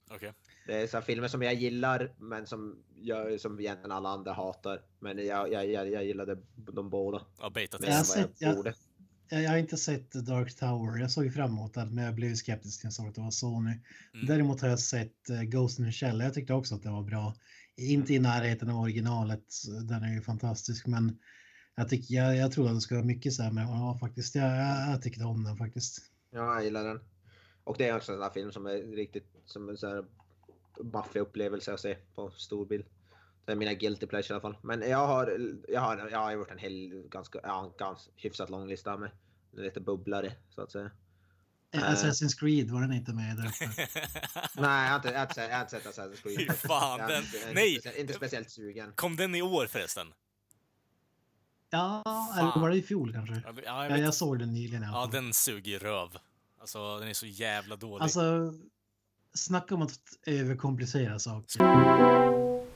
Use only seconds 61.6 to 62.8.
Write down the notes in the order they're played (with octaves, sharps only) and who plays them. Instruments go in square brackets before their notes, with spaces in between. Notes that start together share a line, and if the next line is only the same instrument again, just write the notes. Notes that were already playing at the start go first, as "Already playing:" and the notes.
Already playing: [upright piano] F#3 [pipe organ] C4 E4
[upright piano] C3
B3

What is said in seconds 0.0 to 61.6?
Okej. Det är så filmer som jag gillar, men som, jag, som egentligen alla andra hatar. Men jag, jag, jag, jag gillade dem båda. Ja, beta Jag jag sett- jag-. Jag, jag har inte sett Dark Tower. Jag såg ju fram emot den, men jag blev skeptisk när jag såg att det var Sony. Mm. Däremot har jag sett uh, Ghost in the Shell. Jag tyckte också att det var bra. Inte i närheten av originalet. Den är ju fantastisk, men jag, tycker, jag, jag tror att det ska vara mycket sämre var faktiskt. Jag, jag, jag tyckte om den faktiskt. Ja, jag gillar den. Och det är också en sån här film som är riktigt som en sån här maffig upplevelse att se på storbild. Det är mina guilty pleasure i alla fall. Men jag har, jag har, jag har gjort en hel, ganska, ja, ganska hyfsat lång lista med lite bubblare så att säga. Eh, Assassin's Creed var den inte med där. Nej, jag har inte, jag har inte, jag har inte sett Assassin's Creed. Fy fan, den- inte, nej! Inte, speciellt, inte speciellt sugen. Kom den i år förresten? Ja, eller var det i fjol kanske? Ja, jag Ja, jag såg den nyligen Ja, den suger röv. Alltså, den är så jävla dålig. Alltså, snacka om att överkomplicera saker.